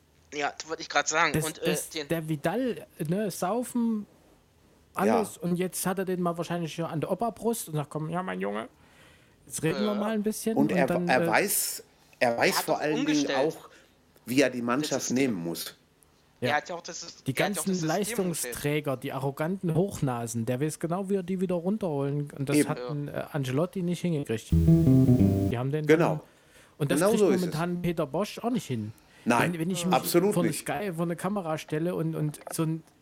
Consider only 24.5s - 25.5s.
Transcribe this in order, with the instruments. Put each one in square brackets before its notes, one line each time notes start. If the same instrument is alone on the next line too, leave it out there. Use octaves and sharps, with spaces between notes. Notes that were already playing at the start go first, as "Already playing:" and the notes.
[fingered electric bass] E2
E3
C3
B2
G2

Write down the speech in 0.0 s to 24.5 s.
Ja, das wollte ich gerade sagen. Das, und äh, das, den, der Vidal, ne, saufen, alles. Und jetzt hat er den mal wahrscheinlich schon an der Oberbrust und sagt, komm, ja, mein Junge, jetzt reden wir mal ein bisschen. Und er, dann, er äh, weiß, er weiß hat vor allen Dingen auch, wie er die Mannschaft nehmen muss. Er ja. hat ja auch das die hat ja auch ganzen das. Leistungsträger, die arroganten Hochnasen, der weiß genau, wie er die wieder runterholen. Und das Eben. hat ein, äh, Angelotti nicht hingekriegt.